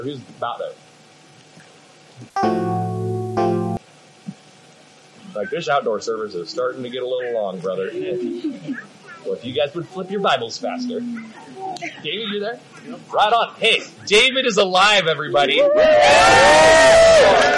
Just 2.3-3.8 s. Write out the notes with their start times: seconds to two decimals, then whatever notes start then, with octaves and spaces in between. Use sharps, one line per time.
2.36 G4
2.43 A2 F3 A3 F#4
3.37 A2 F3 A3 F4 G4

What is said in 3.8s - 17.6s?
Like this outdoor service is starting to get a little long, brother. Well, if you guys would flip your Bibles faster. David, you there? Right on. Hey, David is alive, everybody. Dude,